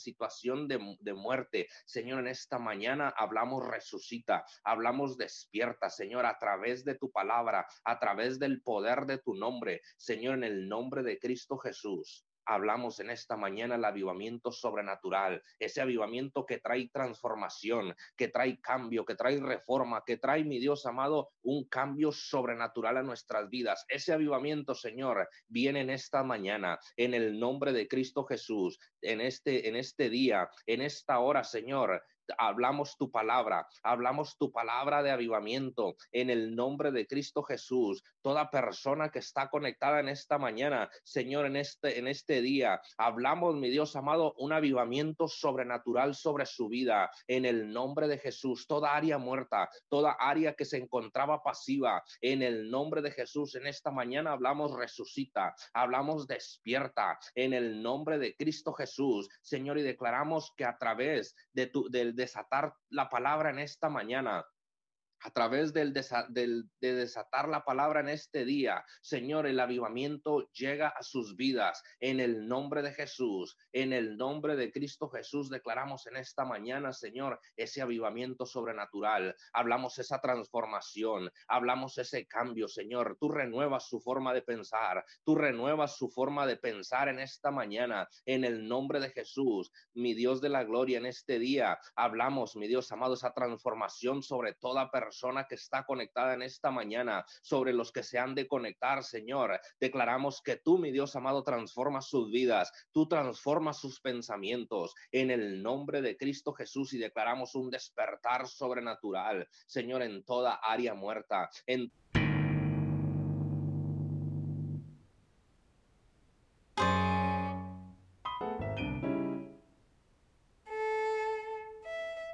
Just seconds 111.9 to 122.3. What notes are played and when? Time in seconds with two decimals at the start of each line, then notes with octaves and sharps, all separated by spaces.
112.15 G1 A2 D#3
116.77 F#2 C#4 G#4 C5 D5
118.25 B5 C6 D#6 G7
118.41 A3 B3 G#4 A4 F#5
118.59 G#1 E5
118.77 G1 C2 D4 D7 D#7 G7
119.03 C#3 G3 C#4 D#4 E4
120.68 A4
121.85 E5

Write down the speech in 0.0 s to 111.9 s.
situación de, de muerte, Señor, en esta mañana hablamos resucita, hablamos despierta, Señor, a través de tu palabra, a través del poder de tu nombre, Señor, en el nombre de Cristo Jesús. Hablamos en esta mañana el avivamiento sobrenatural, ese avivamiento que trae transformación, que trae cambio, que trae reforma, que trae, mi Dios amado, un cambio sobrenatural a nuestras vidas. Ese avivamiento, Señor, viene en esta mañana, en el nombre de Cristo Jesús, en este, en este día, en esta hora, Señor hablamos tu palabra, hablamos tu palabra de avivamiento en el nombre de Cristo Jesús. Toda persona que está conectada en esta mañana, Señor, en este, en este día, hablamos, mi Dios amado, un avivamiento sobrenatural sobre su vida en el nombre de Jesús. Toda área muerta, toda área que se encontraba pasiva, en el nombre de Jesús, en esta mañana hablamos resucita, hablamos despierta en el nombre de Cristo Jesús, Señor, y declaramos que a través de tu, del desatar la palabra en esta mañana a través del, de desatar la palabra en este día, Señor, el avivamiento llega a sus vidas en el nombre de Jesús, en el nombre de Cristo Jesús. Declaramos en esta mañana, Señor, ese avivamiento sobrenatural. Hablamos esa transformación, hablamos ese cambio, Señor. Tú renuevas su forma de pensar, tú renuevas su forma de pensar en esta mañana, en el nombre de Jesús, mi Dios de la gloria, en este día. Hablamos, mi Dios amado, esa transformación sobre toda persona persona que está conectada en esta mañana, sobre los que se han de conectar, Señor. Declaramos que tú, mi Dios amado, transformas sus vidas, tú transformas sus pensamientos en el nombre de Cristo Jesús y declaramos un despertar sobrenatural, Señor, en toda área muerta, en